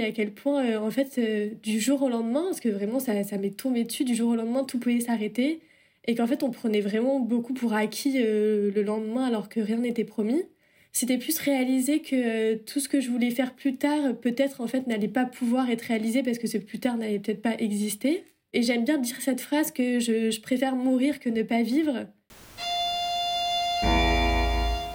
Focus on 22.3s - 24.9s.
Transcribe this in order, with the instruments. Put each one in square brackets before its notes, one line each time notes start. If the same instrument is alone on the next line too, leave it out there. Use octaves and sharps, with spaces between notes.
[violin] F5
[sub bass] A1 [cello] E2